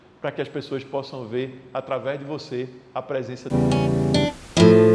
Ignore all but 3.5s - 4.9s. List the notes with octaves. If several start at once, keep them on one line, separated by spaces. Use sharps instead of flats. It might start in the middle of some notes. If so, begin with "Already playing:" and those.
Already playing: E2 C#3 G3
C#4
D4
A2 F3 E4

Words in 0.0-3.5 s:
para que as pessoas possam ver através de você a presença